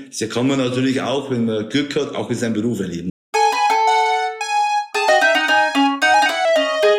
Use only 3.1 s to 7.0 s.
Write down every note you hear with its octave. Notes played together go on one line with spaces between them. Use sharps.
A4 G#5
B4
A4
F#5
G#5
G#4 A5
F#4 D#5
D#4 E5
D#4 F#5
D#4 G#5
C#4
D#4 F#5
G#5
D#4
E4 F#5
E5
C#4 D#5
G#4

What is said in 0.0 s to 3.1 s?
Das kann man natürlich auch, wenn man Glück hat, auch in seinem Beruf erleben.